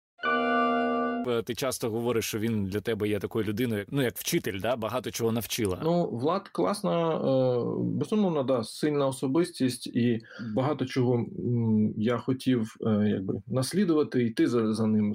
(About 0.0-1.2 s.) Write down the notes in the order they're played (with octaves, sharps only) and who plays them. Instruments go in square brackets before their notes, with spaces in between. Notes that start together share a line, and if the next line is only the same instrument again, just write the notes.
[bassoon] D#2 [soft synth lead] B3 [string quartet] F5 [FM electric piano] D6 F#6